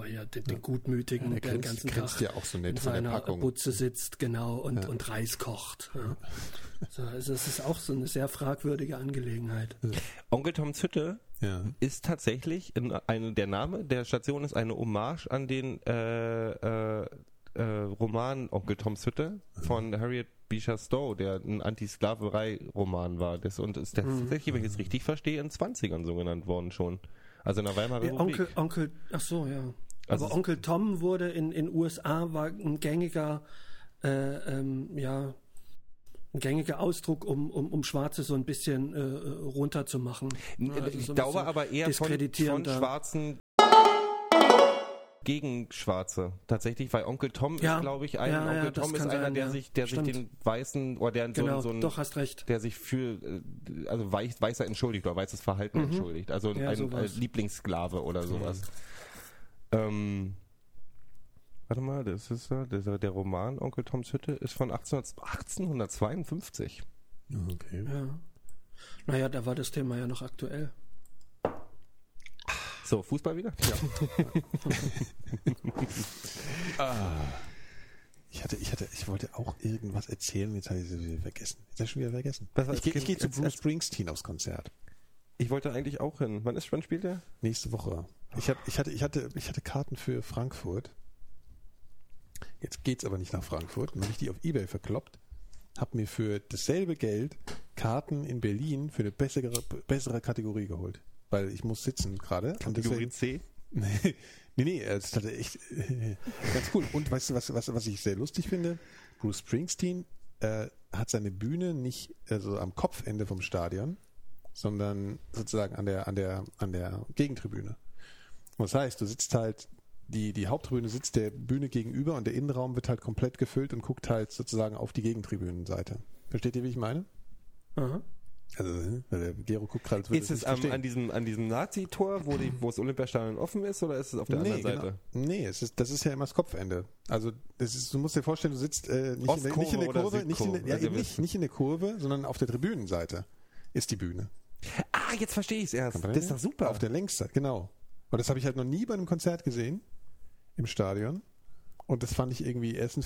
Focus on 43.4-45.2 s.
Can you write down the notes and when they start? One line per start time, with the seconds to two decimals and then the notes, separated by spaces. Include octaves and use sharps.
43.59 G#4
43.72 A4
43.85 G#4
44.32 E4
44.41 C#4
44.50 B4
44.59 C#5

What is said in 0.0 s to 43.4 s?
hier, den, den gutmütigen, Ja, der der den grinst- ganzen grinst Tag ja auch so nett in seiner Packung. Butze sitzt, genau, und, und Reis kocht. Ja. So, also es ist auch so eine sehr fragwürdige Angelegenheit. Onkel Toms Hütte Ja. ist tatsächlich in eine, der Name der Station ist eine Hommage an den äh, äh, äh, Roman Onkel Toms Hütte von Harriet Beecher Stowe, der ein Anti-Sklaverei-Roman war. Das, und ist der Mhm. tatsächlich, wenn ich es richtig verstehe, in 20ern so genannt worden schon. Also in der Weimarer Ja, Republik. Onkel, Onkel, ach so, ja. Also Aber Onkel Tom wurde in in USA war ein gängiger, äh, ähm, ja, ein gängiger Ausdruck, um, um, um Schwarze so ein bisschen äh, runterzumachen. Ja, also ich so ein glaube aber eher von, von. Schwarzen